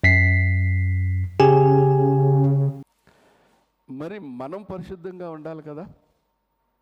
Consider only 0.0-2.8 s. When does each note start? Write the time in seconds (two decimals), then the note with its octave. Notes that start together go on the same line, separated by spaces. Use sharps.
0.04 F#2 B6 C7
1.40 C#3 G4 G#4 G#5